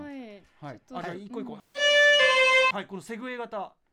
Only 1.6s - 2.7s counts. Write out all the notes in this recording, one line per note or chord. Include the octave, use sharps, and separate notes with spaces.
D5
C5